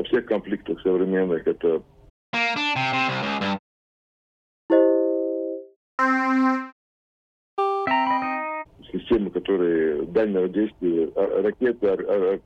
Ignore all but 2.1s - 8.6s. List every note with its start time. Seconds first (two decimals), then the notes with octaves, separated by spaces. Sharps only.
2.34 A#3
2.56 D4
2.76 C3
2.93 C3
3.08 C2
3.23 C#2
3.41 G2
4.70 E4 G4 C5 D#5
5.99 C4
7.58 G4
7.87 C4 E5 A#5
8.07 D#5 B5
8.22 D#4 D#5